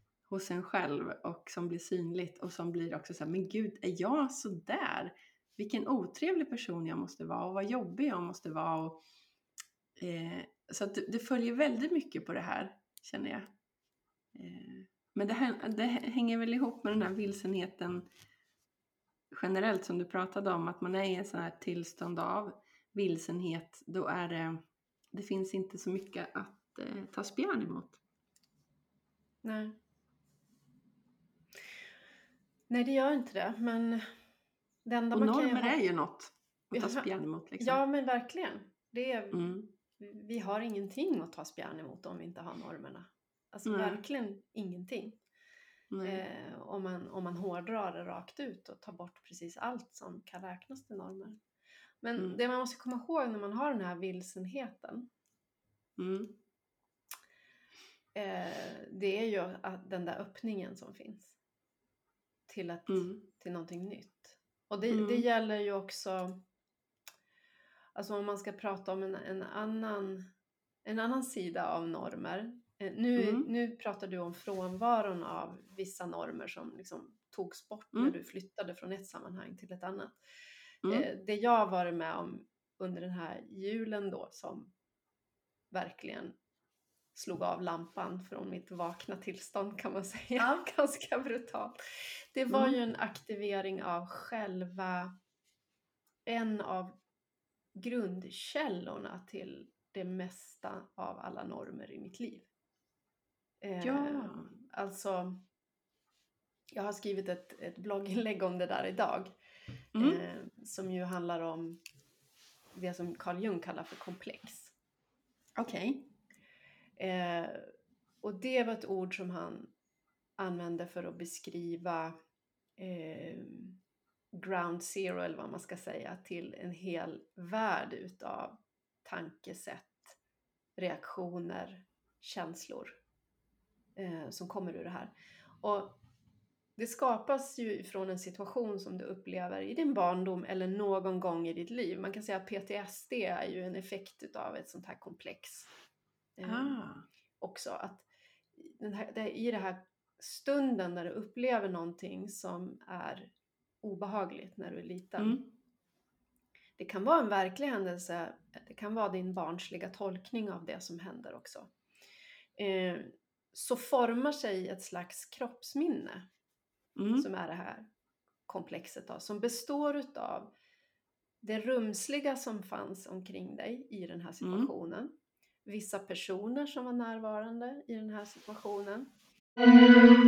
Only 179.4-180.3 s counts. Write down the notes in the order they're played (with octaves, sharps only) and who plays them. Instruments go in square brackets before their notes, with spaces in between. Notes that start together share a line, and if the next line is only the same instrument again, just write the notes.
[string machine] A#3 B3 B5 F#6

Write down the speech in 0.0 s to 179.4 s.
hos en själv och som blir synligt och som blir också så här, men gud, är jag så där? Vilken otrevlig person jag måste vara och vad jobbig jag måste vara. Och, eh, så att det, det följer väldigt mycket på det här, känner jag. Eh, Men det, här, det hänger väl ihop med den här vilsenheten generellt som du pratade om, att man är i en sån här tillstånd av vilsenhet, då är det, det finns inte så mycket att eh, ta spjärn emot. Nej. Nej, det gör inte det, men det enda Och man kan ju normer är ju något att ta spjärn emot. Liksom. Ja, men verkligen. Det är, Mm. Vi har ingenting att ta spjärn emot om vi inte har normerna. Alltså Nej. verkligen ingenting. Eh, om, man, om man hårdrar det rakt ut och tar bort precis allt som kan räknas till normer. Men Mm. det man måste komma ihåg när man har den här vilsenheten, Mm. eh, det är ju att den där öppningen som finns till, att, Mm. till någonting nytt. Och det, Mm. det gäller ju också, alltså om man ska prata om en, en, annan, en annan sida av normer. Eh, nu, Mm. nu pratar du om frånvaron av vissa normer som liksom togs bort när Mm. du flyttade från ett sammanhang till ett annat. Mm. Eh, det jag har varit med om under den här julen då som verkligen slog av lampan från mitt vakna tillstånd kan man säga. Ja. Ganska brutalt. Det var Mm. ju en aktivering av själva en av grundkällorna till det mesta av alla normer i mitt liv. Eh, Ja. Alltså, jag har skrivit ett, ett blogginlägg om det där idag. Mm. Eh, som ju handlar om det som Carl Jung kallar för komplex. Okej. Eh, och det var ett ord som han använde för att beskriva eh, ground zero, eller vad man ska säga, till en hel värld utav tankesätt, reaktioner, känslor eh, som kommer ur det här. Och det skapas ju från en situation som du upplever i din barndom eller någon gång i ditt liv. Man kan säga att PTSD är ju en effekt utav ett sånt här komplex. Eh, Ah. också att här, det, i den här stunden när du upplever någonting som är obehagligt när du är liten. Mm. Det kan vara en verklig händelse, det kan vara din barnsliga tolkning av det som händer också. Eh, så formar sig ett slags kroppsminne Mm. som är det här komplexet då, som består utav det rumsliga som fanns omkring dig i den här situationen. Vissa personer som var närvarande i den här situationen.